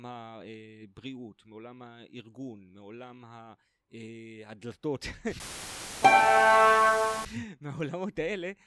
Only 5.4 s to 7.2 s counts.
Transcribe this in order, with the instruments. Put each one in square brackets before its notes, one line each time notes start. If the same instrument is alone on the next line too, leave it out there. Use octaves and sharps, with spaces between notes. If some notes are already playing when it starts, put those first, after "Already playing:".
[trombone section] A3 [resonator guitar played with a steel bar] G5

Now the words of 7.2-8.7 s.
מהעולמות האלה,